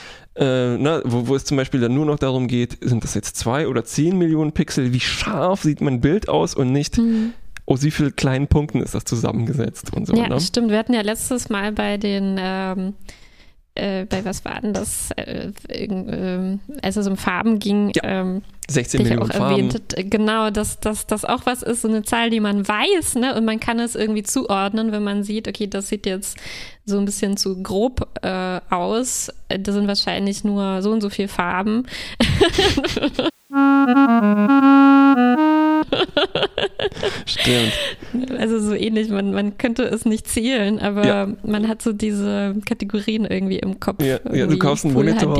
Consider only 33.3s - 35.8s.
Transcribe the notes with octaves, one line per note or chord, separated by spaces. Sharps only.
C#4
B3
C#4
A#3
G#3
G#3
C#4
C#4
B3
D#4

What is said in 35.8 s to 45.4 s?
Stimmt. Also so ähnlich, man, man könnte es nicht zählen, aber Ja. man hat so diese Kategorien irgendwie im Kopf. Ja, ja, du kaufst einen Full Monitor.